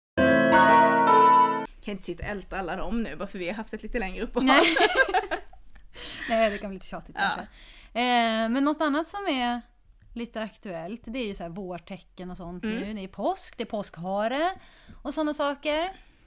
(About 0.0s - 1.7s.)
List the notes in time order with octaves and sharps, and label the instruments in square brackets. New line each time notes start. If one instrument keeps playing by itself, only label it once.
[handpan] A3 C4 E4 [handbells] F4 C5 C#5 [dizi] E5
[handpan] E4 D#5 [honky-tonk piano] A#5 C#6 F#6
[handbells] A#4 G5 [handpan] C#5
[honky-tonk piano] A4 [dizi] B5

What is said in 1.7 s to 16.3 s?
kan inte sitta och älta alla dem nu bara för vi har haft ett lite längre uppehåll. Nej. Nej, det kan bli lite tjatigt Ja. kanske. Eh, men något annat som är lite aktuellt, det är ju så här vårtecken och sånt Mm. nu. Det är påsk, det är påskhare och sådana saker.